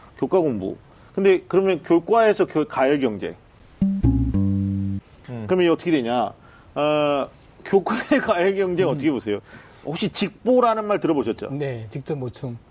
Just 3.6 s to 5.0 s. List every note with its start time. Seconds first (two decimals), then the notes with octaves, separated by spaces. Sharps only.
3.81 G3
4.03 B1 A#2 C4 C#4
4.34 G2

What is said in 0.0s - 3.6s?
교과 공부. 근데 그러면 교과에서 교- 가열 경제.